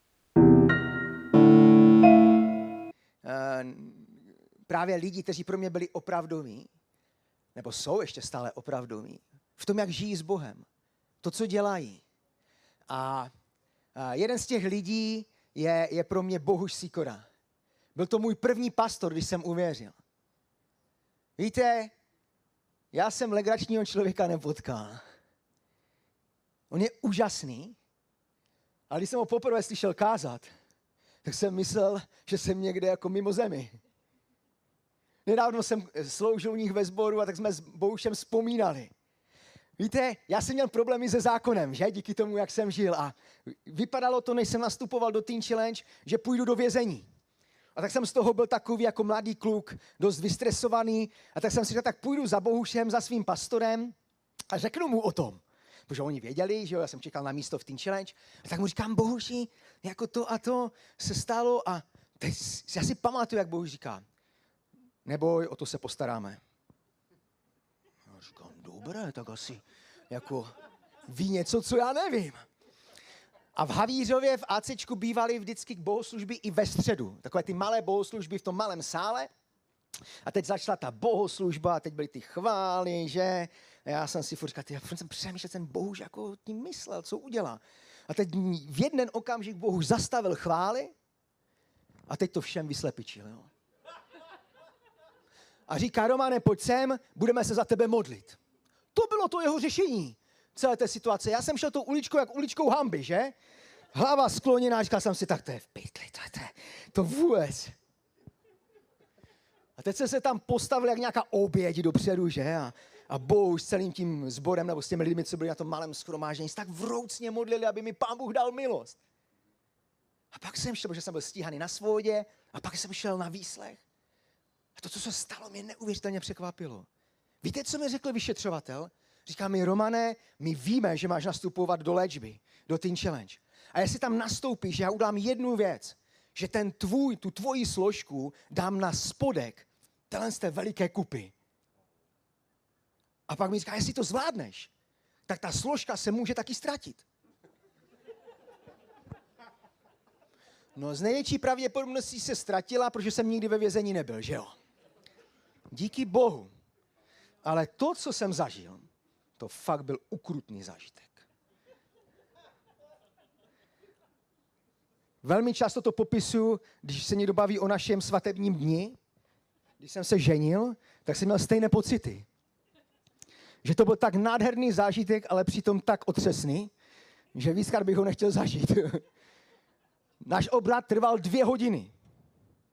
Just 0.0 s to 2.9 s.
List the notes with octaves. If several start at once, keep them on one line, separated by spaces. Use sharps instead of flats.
E2 C3
F6 A#6
A2 D3
E5 F5 D#7